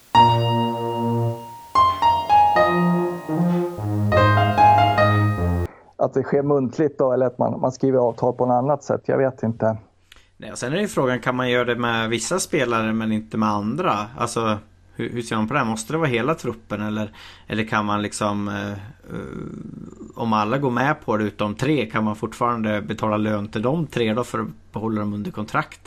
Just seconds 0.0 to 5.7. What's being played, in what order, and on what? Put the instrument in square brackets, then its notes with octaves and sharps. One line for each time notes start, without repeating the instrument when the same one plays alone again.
[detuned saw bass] A#2 [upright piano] A#5
[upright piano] C6
A#5
G#5
[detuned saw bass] F3 [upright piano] D#5
[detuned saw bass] D#3
F3
G#2
[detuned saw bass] F2 [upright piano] D#5
[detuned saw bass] G#2 [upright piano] C5
[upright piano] F5
[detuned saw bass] G#2 [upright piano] G#5
[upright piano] F5
[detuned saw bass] G#2 [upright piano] D#5
[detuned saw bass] F2